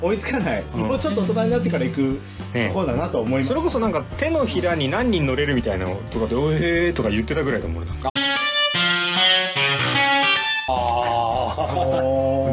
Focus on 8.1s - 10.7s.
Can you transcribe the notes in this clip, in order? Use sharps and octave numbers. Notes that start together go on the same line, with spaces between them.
C#4
D5
F3
F#3
C#3
B1
C#4
G4
A5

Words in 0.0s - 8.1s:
追いつかない、ん。もうちょっと大人になってから行くねところだなと思います、それこそなんか手のひらに何人乗れるみたいなのとかで、おえーとか言ってたぐらいだもん、俺なんか。